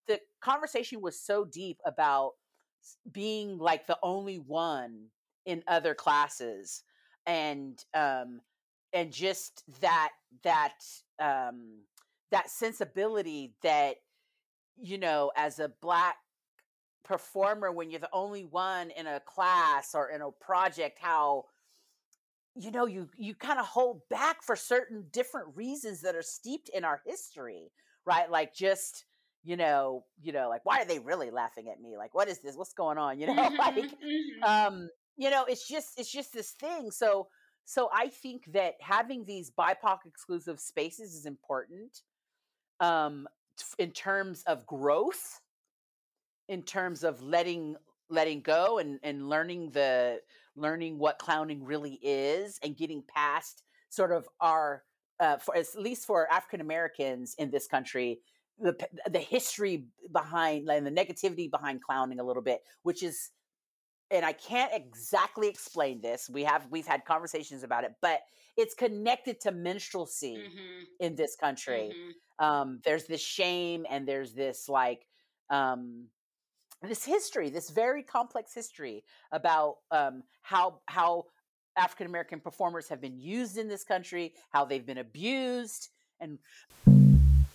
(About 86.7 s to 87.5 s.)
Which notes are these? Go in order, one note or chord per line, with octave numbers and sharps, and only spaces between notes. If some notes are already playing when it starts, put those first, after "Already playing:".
C#3 G3 B3
C#2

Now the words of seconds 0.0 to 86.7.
the conversation was so deep about being like the only one in other classes and um and just that that um that sensibility that you know as a black performer when you're the only one in a class or in a project how you know you you kind of hold back for certain different reasons that are steeped in our history right? Like just you know you know like why are they really laughing at me? Like what is this? What's going on? You know like mm-hmm. um you know it's just it's just this thing. So so i think that having these bipoc exclusive spaces is important um in terms of growth in terms of letting letting go and and learning the learning what clowning really is and getting past sort of our uh, for at least for African Americans in this country the the history behind and the negativity behind clowning a little bit which is and I can't exactly explain this. We have we've had conversations about it, but it's connected to minstrelsy mm-hmm. in this country. Mm-hmm. Um, there's this shame and there's this like um, this history, this very complex history about um, how how African American performers have been used in this country, how they've been abused, and